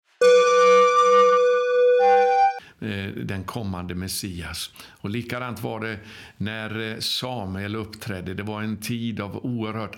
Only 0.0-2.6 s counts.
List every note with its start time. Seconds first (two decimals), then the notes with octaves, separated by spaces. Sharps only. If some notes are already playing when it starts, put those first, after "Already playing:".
0.21 B4 D6
1.99 G5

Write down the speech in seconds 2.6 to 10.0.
eh, den kommande Messias. Och likadant var det när eh, Samuel uppträdde. Det var en tid av oerhört